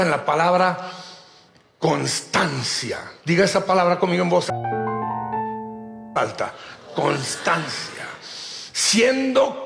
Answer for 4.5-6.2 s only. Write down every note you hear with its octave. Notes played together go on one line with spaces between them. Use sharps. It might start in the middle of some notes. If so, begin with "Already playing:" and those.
Already playing: A#2 F#5
G5
A3
C6
A3 A5
A#5
A3 A5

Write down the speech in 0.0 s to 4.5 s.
en la palabra constancia. Diga esa palabra conmigo en voz